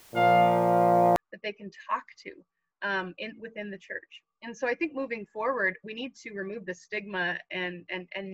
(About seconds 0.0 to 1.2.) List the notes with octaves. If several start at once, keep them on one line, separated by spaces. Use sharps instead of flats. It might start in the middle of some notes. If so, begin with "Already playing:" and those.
A#2 F3 F5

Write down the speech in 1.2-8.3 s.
that they can talk to um, in within the church. And so i think moving forward we need to remove the stigma and and and